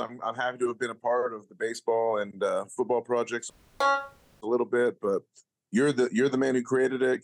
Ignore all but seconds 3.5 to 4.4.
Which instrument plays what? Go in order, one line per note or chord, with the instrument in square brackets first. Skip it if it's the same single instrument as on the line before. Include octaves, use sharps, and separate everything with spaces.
[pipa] C#4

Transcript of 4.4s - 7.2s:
a little bit, but you're the you're the man who created it.